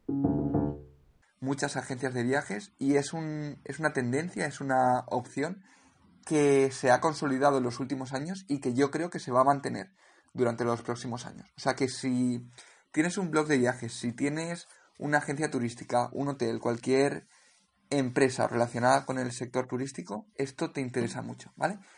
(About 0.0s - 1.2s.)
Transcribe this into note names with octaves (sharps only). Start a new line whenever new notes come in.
C#3
D2
C#3
D2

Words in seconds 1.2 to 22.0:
muchas agencias de viajes y es, un, es una tendencia, es una opción que se ha consolidado en los últimos años y que yo creo que se va a mantener durante los próximos años. O sea que si tienes un blog de viajes, si tienes una agencia turística, un hotel, cualquier empresa relacionada con el sector turístico, esto te interesa mucho, ¿vale?